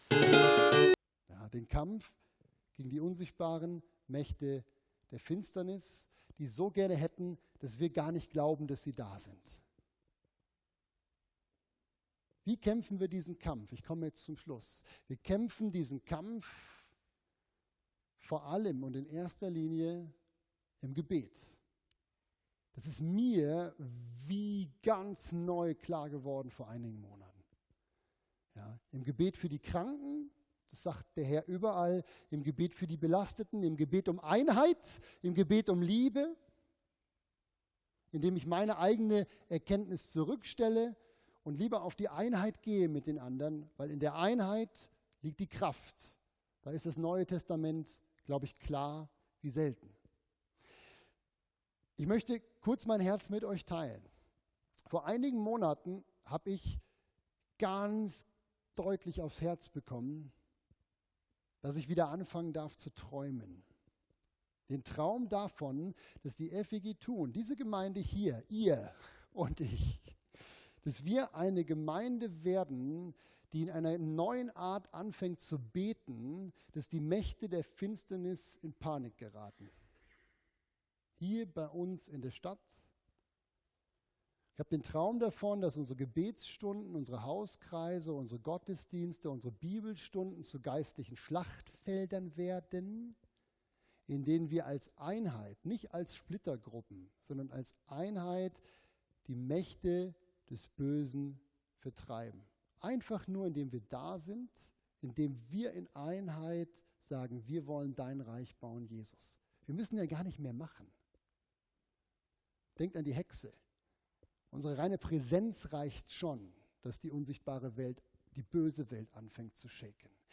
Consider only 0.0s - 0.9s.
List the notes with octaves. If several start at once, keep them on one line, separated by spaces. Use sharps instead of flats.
D3 G#4
D3 F#4
F4 G#4
D4
D4
D3 F#4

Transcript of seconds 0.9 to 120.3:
Ja, den Kampf gegen die unsichtbaren Mächte der Finsternis, die so gerne hätten, dass wir gar nicht glauben, dass sie da sind. Wie kämpfen wir diesen Kampf? Ich komme jetzt zum Schluss. Wir kämpfen diesen Kampf vor allem und in erster Linie im Gebet. Das ist mir wie ganz neu klar geworden vor einigen Monaten. Ja, Im Gebet für die Kranken, das sagt der Herr überall, im Gebet für die Belasteten, im Gebet um Einheit, im Gebet um Liebe, indem ich meine eigene Erkenntnis zurückstelle und lieber auf die Einheit gehe mit den anderen, weil in der Einheit liegt die Kraft. Da ist das Neue Testament, glaube ich, klar wie selten. Ich möchte kurz mein Herz mit euch teilen. Vor einigen Monaten habe ich ganz deutlich aufs Herz bekommen, dass ich wieder anfangen darf zu träumen. Den Traum davon, dass die FEG tun, diese Gemeinde hier, ihr und ich, dass wir eine Gemeinde werden, die in einer neuen Art anfängt zu beten, dass die Mächte der Finsternis in Panik geraten hier bei uns in der Stadt. Ich habe den Traum davon, dass unsere Gebetsstunden, unsere Hauskreise, unsere Gottesdienste, unsere Bibelstunden zu geistlichen Schlachtfeldern werden, in denen wir als Einheit, nicht als Splittergruppen, sondern als Einheit die Mächte des Bösen vertreiben. Einfach nur, indem wir da sind, indem wir in Einheit sagen, wir wollen dein Reich bauen, Jesus. Wir müssen ja gar nicht mehr machen. Denkt an die Hexe. Unsere reine Präsenz reicht schon, dass die unsichtbare Welt, die böse Welt anfängt zu shaken.